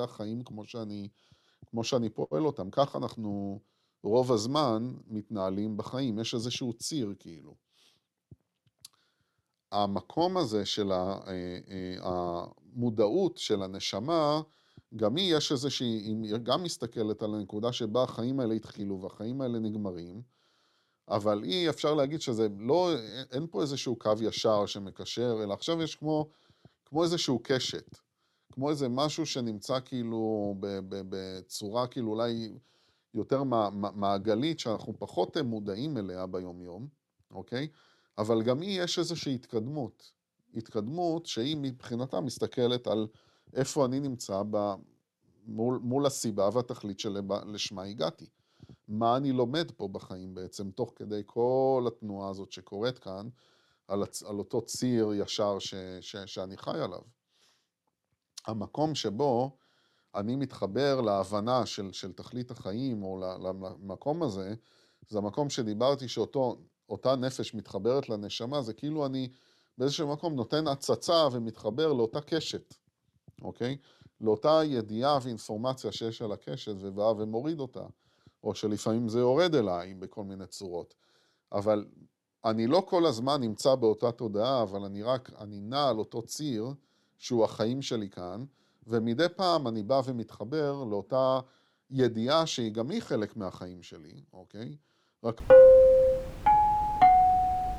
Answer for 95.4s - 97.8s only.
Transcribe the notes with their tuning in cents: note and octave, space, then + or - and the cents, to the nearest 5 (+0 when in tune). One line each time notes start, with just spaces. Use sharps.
C5 -5
G#5 +20
F#5 -5